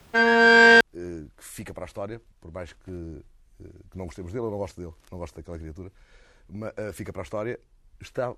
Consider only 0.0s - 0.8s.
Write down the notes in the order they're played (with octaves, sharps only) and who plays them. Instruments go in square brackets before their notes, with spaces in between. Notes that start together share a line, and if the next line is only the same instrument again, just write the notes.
[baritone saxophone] A#3 [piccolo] G6
[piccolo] G#6
G6